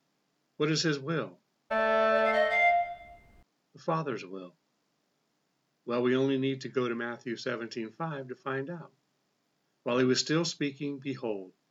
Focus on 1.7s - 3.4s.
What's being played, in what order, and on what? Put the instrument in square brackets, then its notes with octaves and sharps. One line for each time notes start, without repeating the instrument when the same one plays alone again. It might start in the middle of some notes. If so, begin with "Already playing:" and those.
Already playing: [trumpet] A3 [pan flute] D5
[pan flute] D5
F5
D#5
F5